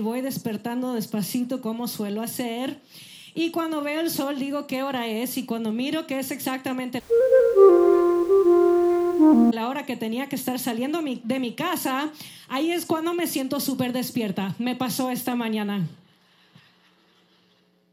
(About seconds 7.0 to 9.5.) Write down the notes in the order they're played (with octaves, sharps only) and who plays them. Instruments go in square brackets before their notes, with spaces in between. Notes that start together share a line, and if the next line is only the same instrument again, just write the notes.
[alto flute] A#4
C5
C5
A#4
G4
F4
G4
F4
D#4
A#3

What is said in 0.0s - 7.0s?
voy despertando despacito como suelo hacer. Y cuando veo el sol digo qué hora es y cuando miro que es exactamente